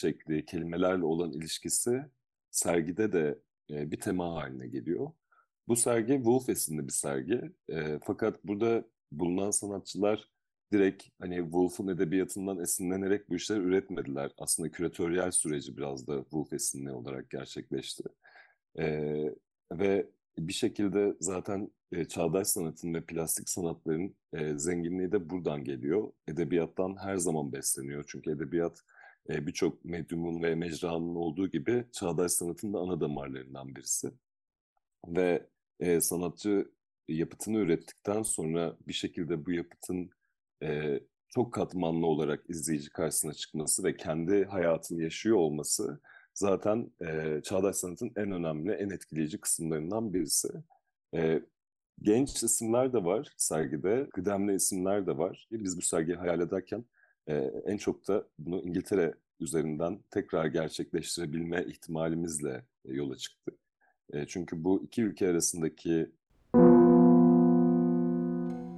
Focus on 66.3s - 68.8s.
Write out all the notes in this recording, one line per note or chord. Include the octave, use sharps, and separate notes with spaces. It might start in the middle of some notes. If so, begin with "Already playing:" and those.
F3 B3